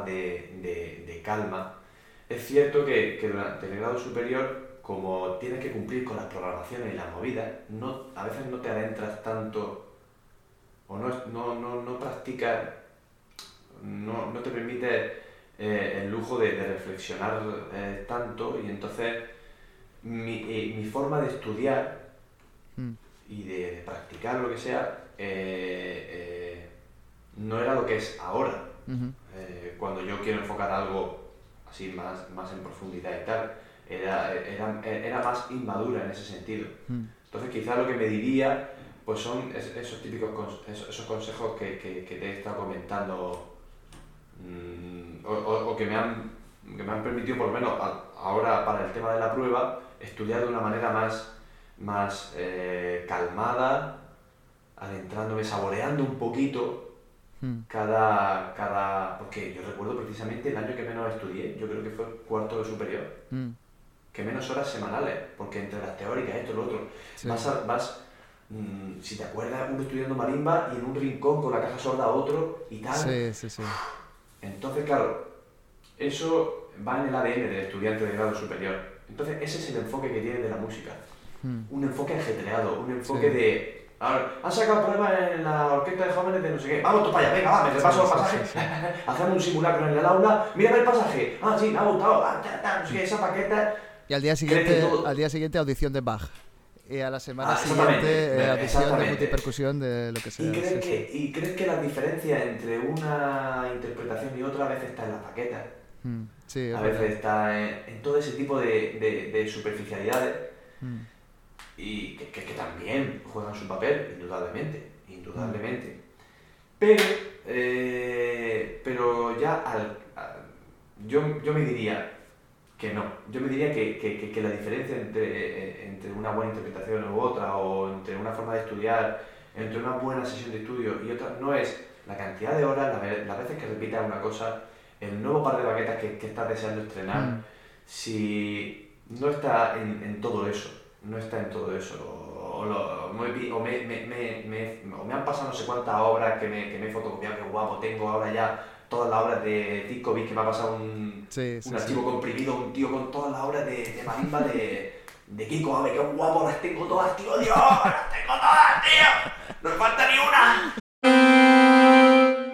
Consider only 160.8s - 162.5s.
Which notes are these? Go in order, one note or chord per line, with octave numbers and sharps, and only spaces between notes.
B3 C4